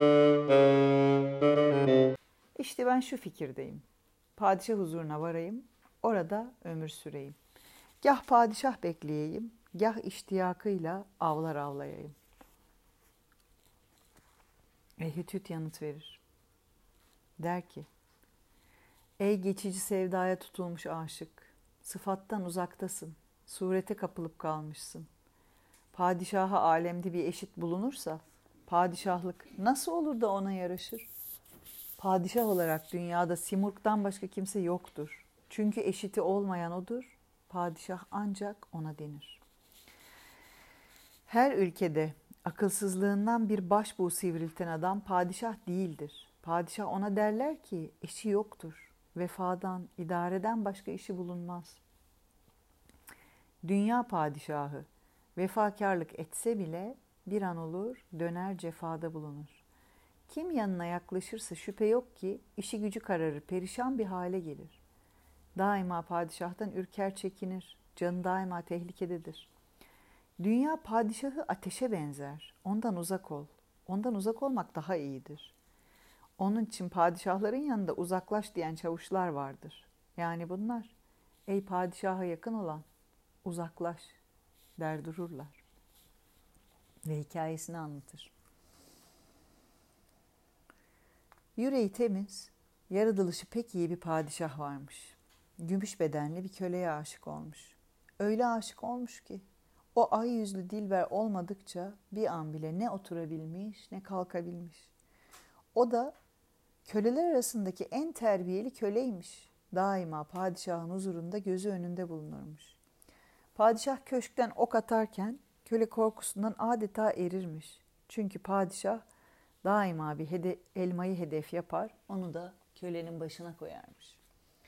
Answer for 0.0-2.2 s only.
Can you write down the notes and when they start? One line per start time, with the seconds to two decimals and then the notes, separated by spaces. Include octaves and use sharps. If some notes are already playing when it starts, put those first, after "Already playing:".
Already playing: D3
0.49 C#3
1.41 D3
1.56 D3
1.71 C#3
1.86 C3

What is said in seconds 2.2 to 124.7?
İşte ben şu fikirdeyim. Padişah huzuruna varayım, orada ömür süreyim. Gah padişah bekleyeyim, gah iştiyakıyla avlar avlayayım. Ve Hütüt yanıt verir. Der ki, Ey geçici sevdaya tutulmuş aşık, sıfattan uzaktasın, surete kapılıp kalmışsın. Padişaha alemde bir eşit bulunursa, padişahlık nasıl olur da ona yaraşır? Padişah olarak dünyada Simurg'dan başka kimse yoktur. Çünkü eşiti olmayan odur, padişah ancak ona denir. Her ülkede akılsızlığından bir başbuğ sivrilten adam padişah değildir. Padişah ona derler ki eşi yoktur. Vefadan, idareden başka işi bulunmaz. Dünya padişahı vefakarlık etse bile bir an olur döner cefada bulunur. Kim yanına yaklaşırsa şüphe yok ki işi gücü kararır, perişan bir hale gelir. Daima padişahtan ürker çekinir, canı daima tehlikededir. Dünya padişahı ateşe benzer, ondan uzak ol. Ondan uzak olmak daha iyidir. Onun için padişahların yanında uzaklaş diyen çavuşlar vardır. Yani bunlar, ey padişaha yakın olan, uzaklaş der dururlar. Ve hikayesini anlatır. Yüreği temiz, yaratılışı pek iyi bir padişah varmış. Gümüş bedenli bir köleye aşık olmuş. Öyle aşık olmuş ki o ay yüzlü dilber olmadıkça bir an bile ne oturabilmiş ne kalkabilmiş. O da köleler arasındaki en terbiyeli köleymiş. Daima padişahın huzurunda gözü önünde bulunurmuş. Padişah köşkten ok atarken köle korkusundan adeta erirmiş. Çünkü padişah daima bir hede elmayı hedef yapar, onu da kölenin başına koyarmış.